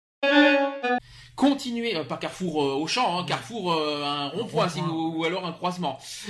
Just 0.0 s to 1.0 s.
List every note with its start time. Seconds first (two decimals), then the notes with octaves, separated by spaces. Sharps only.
0.23 C#4
0.32 D4
0.42 C#4
0.83 B3